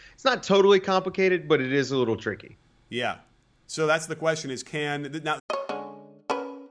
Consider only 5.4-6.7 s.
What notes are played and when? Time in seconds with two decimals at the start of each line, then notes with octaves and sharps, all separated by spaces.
5.50 C#5 D#5
5.69 D3 G#3 C#4
6.30 C#4 A#4 B4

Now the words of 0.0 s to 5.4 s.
it's not totally complicated, but it is a little tricky. Yeah. So that's the question: is can now?